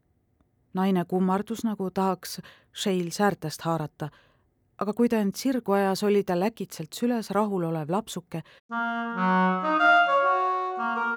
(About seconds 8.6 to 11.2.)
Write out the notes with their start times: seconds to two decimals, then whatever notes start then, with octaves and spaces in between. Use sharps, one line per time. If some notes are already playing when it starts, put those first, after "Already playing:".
8.71 A#3
9.14 F#3
9.63 D#4
9.80 F5
10.08 C#5
10.24 F#4
10.78 A#3
10.96 A#4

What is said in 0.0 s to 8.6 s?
naine kummardus, nagu tahaks Sheil säärtest haarata, aga kui ta end sirgu ajas, oli tal äkitselt süles rahulolev lapsuke